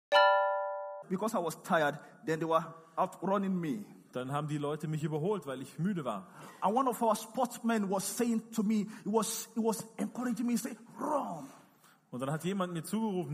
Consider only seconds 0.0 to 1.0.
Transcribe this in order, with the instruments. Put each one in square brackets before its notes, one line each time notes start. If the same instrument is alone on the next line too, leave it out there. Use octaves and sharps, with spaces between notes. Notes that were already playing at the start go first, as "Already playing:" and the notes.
[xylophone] D5 G5 A5 B5 F6 A6